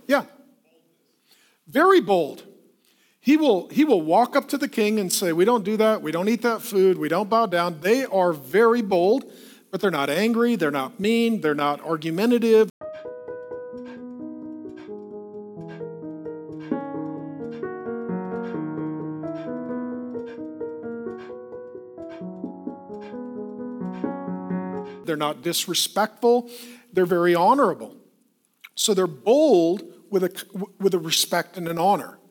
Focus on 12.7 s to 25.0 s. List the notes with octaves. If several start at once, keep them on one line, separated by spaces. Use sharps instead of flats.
D#5
B4
B4
B4
B3
B3
D#4
D#4
F#4
G#3
G#3
G#3
E3
A#4
D#4
A#4
D#3
C#4
D#3
D#3
A#3
F#4
A#3
F#3
A#3
D#3
D#3
D#3
E4
B3
B3
B4
A#4
D#4
A#4
A#3
F#4
B4
B4
F#4
E4
F#3
C#4
C#4
G#3
B3
G#3
B3
F#3
C#4
F#3
F#3
G#4